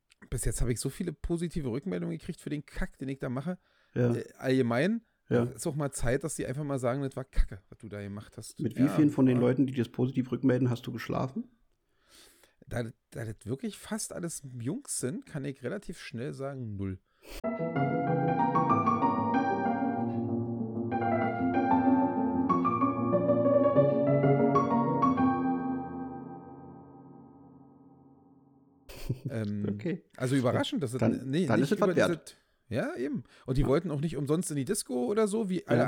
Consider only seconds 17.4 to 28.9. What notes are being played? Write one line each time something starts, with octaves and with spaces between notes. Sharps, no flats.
A#3 E5
E3
C#3 F5
E3
E3 G5
E3 G5
A#3 A#5
E3 C#6
A2 D6
A#3 C#6
C#4 A#5
A2
C#4 G5
G3
A#3 F5
C#4
A#2
A#2
A#2
A#2
A3
A#2
A#2 G5
F5
A#2 E5
A3 F5
F2
C#4 G5
F2 A5
C#4
C#4
A3
F2
F3 C#6
A#2 D6
C#4 C#6
A#2
F3 D5
A#2 D5
C#4 C#5
D5
C#4 C#5
C#3 D5
A#3
C#3 E5
C#3 F5
A#3
C#3 C#6
A#3 A#5
E3
F2 C#6
F2 G5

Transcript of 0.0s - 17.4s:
Bis jetzt habe ich so viele positive Rückmeldungen gekriegt für den Kack, den ich da mache. Ja. Äh, allgemein. Ja. Ist auch mal Zeit, dass die einfach mal sagen, das war Kacke, was du da gemacht hast. Mit wie Ja, vielen von den Leuten, die das positiv rückmelden, hast du geschlafen? Da, da das wirklich fast alles Jungs sind, kann ich relativ schnell sagen, null.